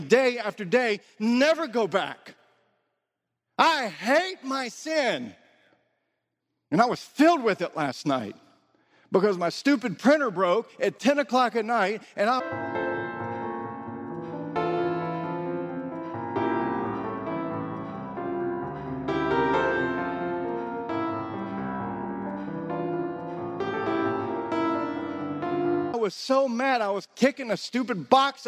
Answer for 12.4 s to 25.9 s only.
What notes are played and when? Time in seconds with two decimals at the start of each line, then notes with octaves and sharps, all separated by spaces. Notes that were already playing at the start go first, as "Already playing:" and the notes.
Already playing: D4 E4 C5 E5
12.52 A#2
12.75 F3 A4 C5
12.97 A#2
13.20 A#2
13.42 A3
13.65 A#2
13.87 A#2
14.10 E3
14.32 D4
14.56 E3 F4 A4
14.78 E3
15.01 E4
15.23 F3
15.45 C4
15.69 C4
15.92 E4
16.14 A#2
16.36 A#2 E4 G4
16.59 C2
16.82 A2
17.04 A3
17.26 E3 E4
17.50 A2
17.72 G3
17.95 C2
18.17 G3 F4
18.40 C2
18.62 D2
18.86 C3
19.08 D2 E4 G4
19.31 C3 G4 A#4
19.53 F3 A4 C5
19.76 C3
19.98 F3 F4
20.21 F3
20.44 A#3
20.67 A#3
20.89 A2 E4
21.12 A2
21.34 G3
21.57 C2
21.80 A#2
22.02 G3
22.25 D4
22.47 E3
22.70 D4 F4
22.93 E3
23.16 F3
23.37 A2
23.60 A2 G4
23.74 A4
23.83 A2 E4 G4
24.06 A#2
24.28 A#3
24.52 A#3 E4
24.74 D4
24.96 G2
25.19 D3
25.42 D3 F4
25.65 G2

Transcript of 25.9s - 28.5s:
was so mad I was kicking a stupid box